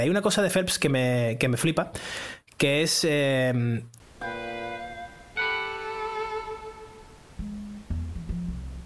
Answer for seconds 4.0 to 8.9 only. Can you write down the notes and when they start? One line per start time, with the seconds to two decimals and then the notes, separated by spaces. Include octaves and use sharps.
4.21 A#2 B4 F5 G5
5.37 G4 A4 B4 F#5
7.39 G#3
7.90 E2
8.15 E3
8.29 F3
8.48 C2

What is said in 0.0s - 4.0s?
Hay una cosa de Phelps que me, que me flipa, que es eh,